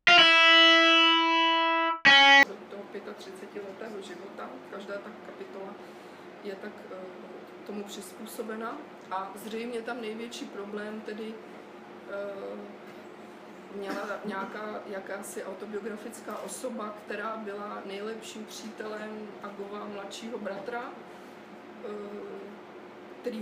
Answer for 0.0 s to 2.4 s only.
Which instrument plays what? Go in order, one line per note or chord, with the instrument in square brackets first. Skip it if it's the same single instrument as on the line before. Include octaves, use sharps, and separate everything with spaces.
[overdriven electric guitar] F4
E4
C#4